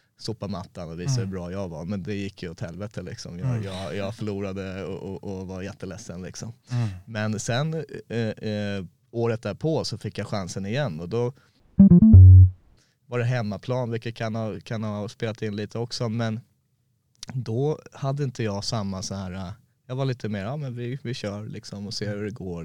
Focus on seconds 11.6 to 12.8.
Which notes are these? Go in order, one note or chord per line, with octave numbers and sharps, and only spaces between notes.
G3
F3
A3
F#2